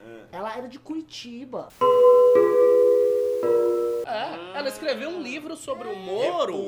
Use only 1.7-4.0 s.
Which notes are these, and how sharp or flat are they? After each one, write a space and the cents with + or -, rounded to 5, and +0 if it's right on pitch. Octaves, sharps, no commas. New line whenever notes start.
G#4 +0 B4 +0 C6 -35
F4 +0 G#4 +0 B4 +0
F4 +15 A#4 +25 D5 +0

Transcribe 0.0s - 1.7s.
Ela era de Curitiba.